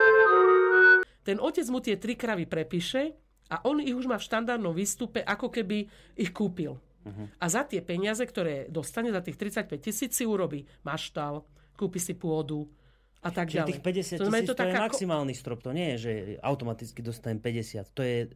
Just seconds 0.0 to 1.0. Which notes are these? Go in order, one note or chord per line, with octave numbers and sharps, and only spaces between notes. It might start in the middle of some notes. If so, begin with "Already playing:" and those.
Already playing: A4 C5 G6
F#4 A#4 D#6
D6
D#6
F#6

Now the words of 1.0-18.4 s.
Ten otec mu tie tri kravy prepíše a on ich už má v štandardnom výstupe, ako keby ich kúpil. Uh-huh. A za tie peniaze, ktoré dostane, za tých 35 tisíc si urobí maštal, kúpi si pôdu a tak Čiže ďalej. tých 50 znamená, tisíc to, je taká ko- maximálny strop, to nie je, že automaticky dostanem 50. To je,